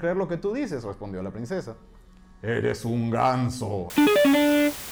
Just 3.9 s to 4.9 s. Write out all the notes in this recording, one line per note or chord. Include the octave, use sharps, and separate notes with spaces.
D4
G#4
D5
C#4
D4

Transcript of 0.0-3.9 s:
creer lo que tú dices? respondió la princesa. Eres un ganso,